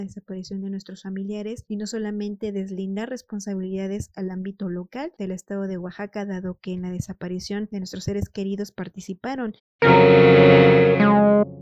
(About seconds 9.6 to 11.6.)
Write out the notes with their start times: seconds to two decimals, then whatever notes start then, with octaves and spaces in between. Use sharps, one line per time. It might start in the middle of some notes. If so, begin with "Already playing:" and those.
9.82 F2 C#3 F#3 A#4
11.00 G#3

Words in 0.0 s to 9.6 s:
desaparición de nuestros familiares y no solamente deslindar responsabilidades al ámbito local del estado de Oaxaca, dado que en la desaparición de nuestros seres queridos participaron